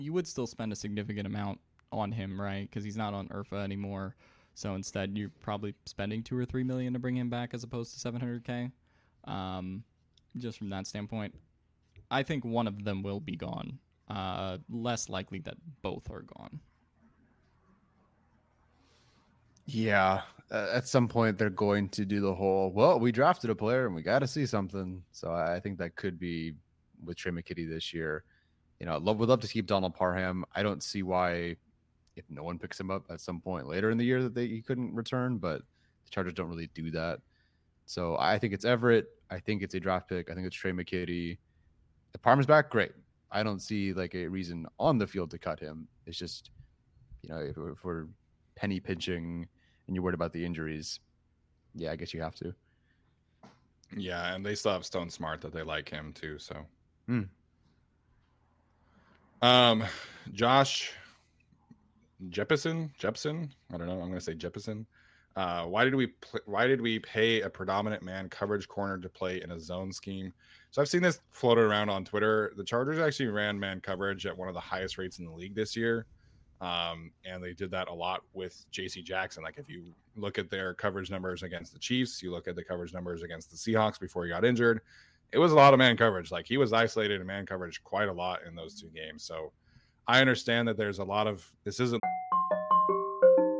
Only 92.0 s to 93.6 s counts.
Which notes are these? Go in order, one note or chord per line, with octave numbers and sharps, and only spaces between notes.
F#5
C6
D#5
C6
G4
C5
D#4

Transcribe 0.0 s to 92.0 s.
you would still spend a significant amount on him, right? Because he's not on Urfa anymore. So instead, you're probably spending two or three million to bring him back as opposed to 700k. Um, just from that standpoint, I think one of them will be gone. Uh, less likely that both are gone. Yeah, uh, at some point they're going to do the whole. Well, we drafted a player and we got to see something. So I think that could be with Tre' McKitty this year you know, love would love to keep Donald Parham. I don't see why if no one picks him up at some point later in the year that they, he couldn't return, but the Chargers don't really do that. So I think it's Everett. I think it's a draft pick. I think it's Tre' McKitty. If Parham's back, great. I don't see like a reason on the field to cut him. It's just, you know, if, if we're penny pinching and you're worried about the injuries, yeah, I guess you have to. Yeah, and they still have Stone Smartt that they like him too. So, Hmm. Um, Josh Jeppison, Jepson, I don't know. I'm going to say Jeppison. Uh, why did we pl- why did we pay a predominant man coverage corner to play in a zone scheme? So I've seen this floated around on Twitter. The Chargers actually ran man coverage at one of the highest rates in the league this year. Um, and they did that a lot with JC Jackson. Like if you look at their coverage numbers against the Chiefs, you look at the coverage numbers against the Seahawks before he got injured, it was a lot of man coverage. Like he was isolated in man coverage quite a lot in those two games. So I understand that there's a lot of this isn't